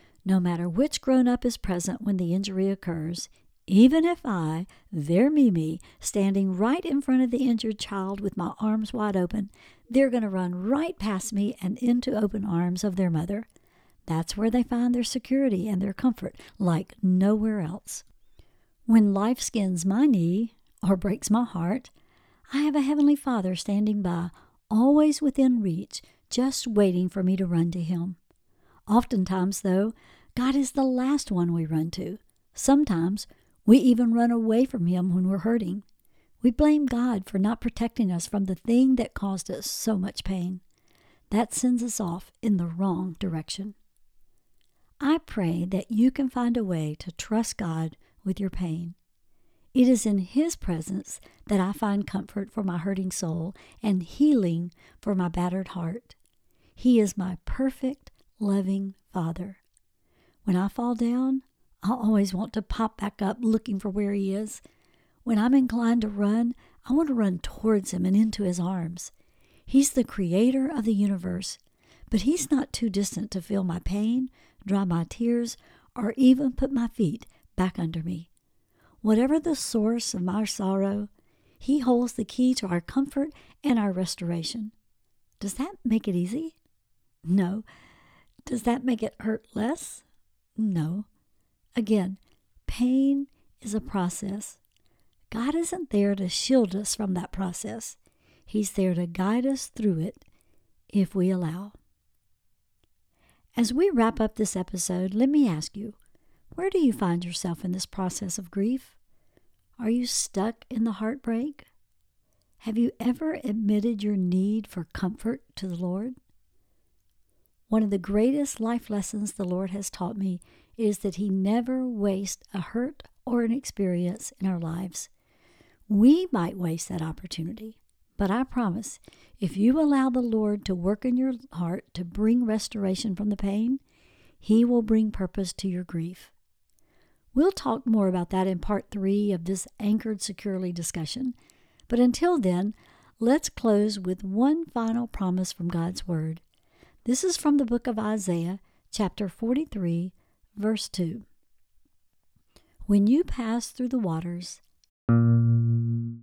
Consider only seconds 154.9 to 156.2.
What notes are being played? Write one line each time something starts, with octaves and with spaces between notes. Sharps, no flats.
A#2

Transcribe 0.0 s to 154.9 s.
No matter which grown up is present when the injury occurs, even if I, their Mimi, standing right in front of the injured child with my arms wide open, they're going to run right past me and into open arms of their mother. That's where they find their security and their comfort, like nowhere else. When life skins my knee or breaks my heart, I have a Heavenly Father standing by, always within reach, just waiting for me to run to Him. Oftentimes, though, God is the last one we run to. Sometimes we even run away from Him when we're hurting. We blame God for not protecting us from the thing that caused us so much pain. That sends us off in the wrong direction. I pray that you can find a way to trust God with your pain. It is in His presence that I find comfort for my hurting soul and healing for my battered heart. He is my perfect, loving Father. When I fall down, I always want to pop back up looking for where He is. When I'm inclined to run, I want to run towards Him and into His arms. He's the creator of the universe, but He's not too distant to feel my pain, dry my tears, or even put my feet back under me. Whatever the source of my sorrow, He holds the key to our comfort and our restoration. Does that make it easy? No. Does that make it hurt less? No. Again, pain is a process. God isn't there to shield us from that process. He's there to guide us through it if we allow. As we wrap up this episode, let me ask you where do you find yourself in this process of grief? Are you stuck in the heartbreak? Have you ever admitted your need for comfort to the Lord? One of the greatest life lessons the Lord has taught me is that He never wastes a hurt or an experience in our lives. We might waste that opportunity, but I promise if you allow the Lord to work in your heart to bring restoration from the pain, He will bring purpose to your grief. We'll talk more about that in part three of this anchored securely discussion. But until then, let's close with one final promise from God's Word. This is from the book of Isaiah, chapter 43, verse 2. When you pass through the waters,